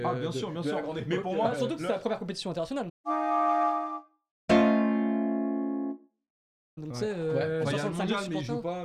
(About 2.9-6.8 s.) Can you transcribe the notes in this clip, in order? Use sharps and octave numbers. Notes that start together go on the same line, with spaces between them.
D#4 F5 G#5 D6
A3 C#4 F4 C5 D#5 F5